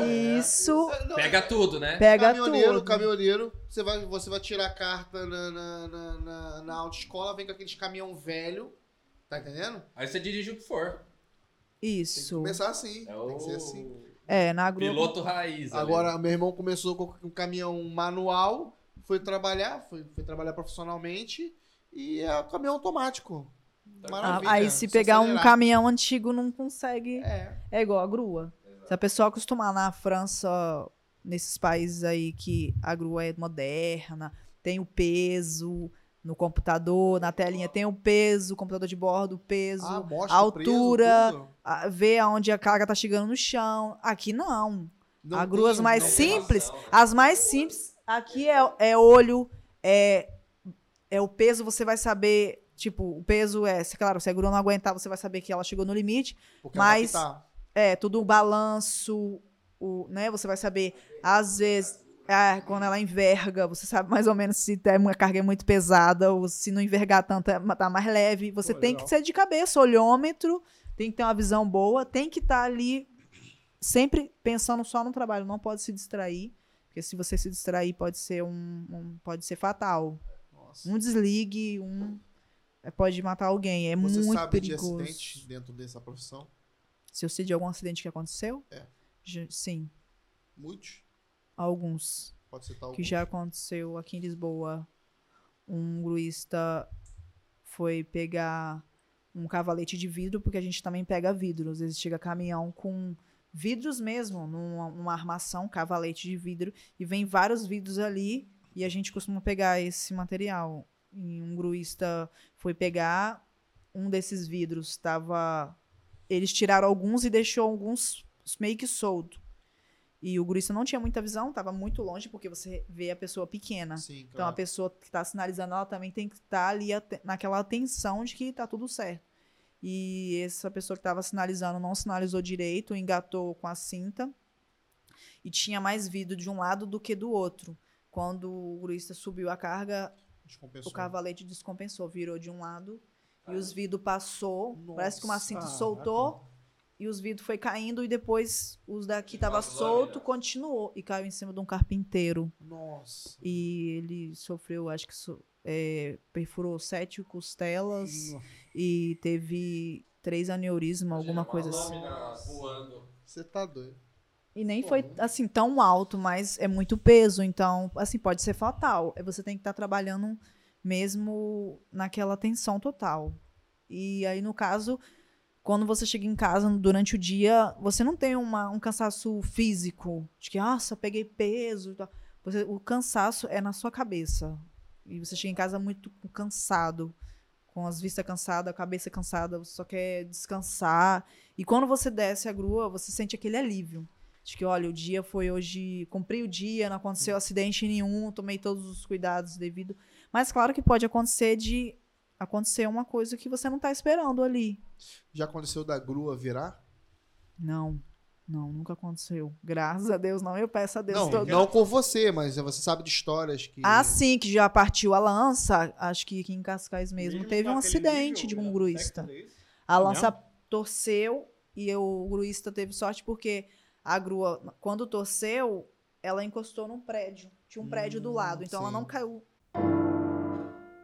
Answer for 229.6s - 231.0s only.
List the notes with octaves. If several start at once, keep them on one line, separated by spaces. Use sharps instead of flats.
G1 G2 E3 A3 F4